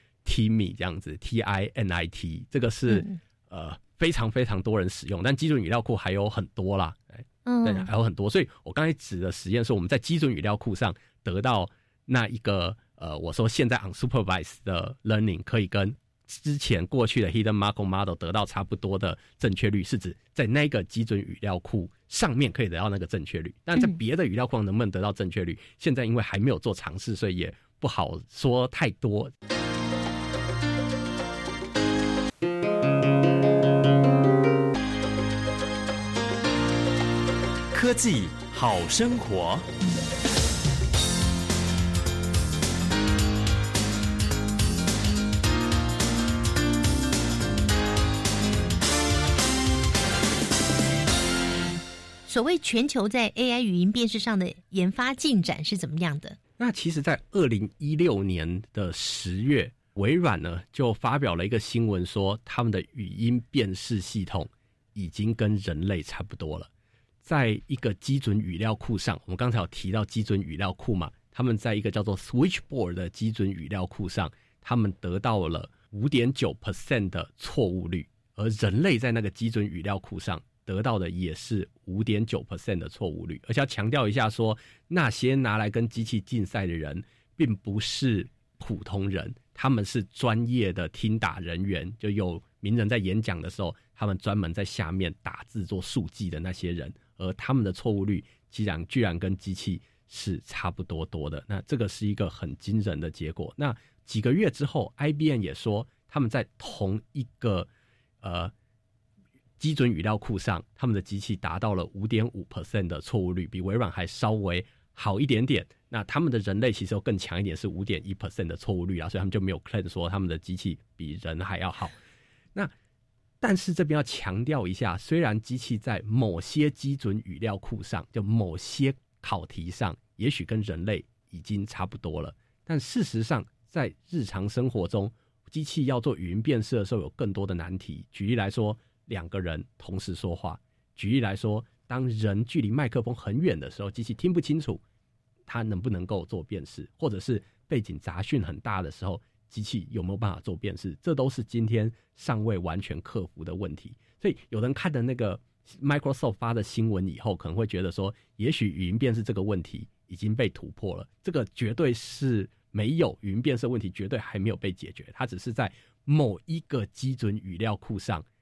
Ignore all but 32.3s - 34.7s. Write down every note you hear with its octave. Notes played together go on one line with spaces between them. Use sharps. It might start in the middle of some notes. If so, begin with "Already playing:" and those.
F3
G#3
C#3
C#3
F3
G#3
C#3
C#3
C4
G4
A#4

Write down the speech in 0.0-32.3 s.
TIMIT，这样子，T I N I T，这个是 呃非常非常多人使用，但基准语料库还有很多啦，哎，嗯，还有很多。所以我刚才指的实验是我们在基准语料库上得到 那一个呃，我说现在 unsupervised 的 learning 可以跟。之前过去的 Hidden Markov Model 得到差不多的正确率，是指在那个基准语料库上面可以得到那个正确率，但在别的语料库能不能得到正确率，现在因为还没有做尝试，所以也不好说太多。